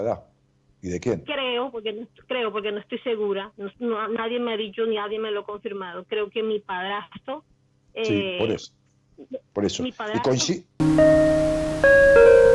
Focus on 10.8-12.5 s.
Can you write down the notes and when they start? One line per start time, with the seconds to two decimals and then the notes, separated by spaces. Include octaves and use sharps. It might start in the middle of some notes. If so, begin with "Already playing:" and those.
Already playing: D#3 C#4
10.98 D#5
11.84 C#5
12.16 A#4
12.26 C5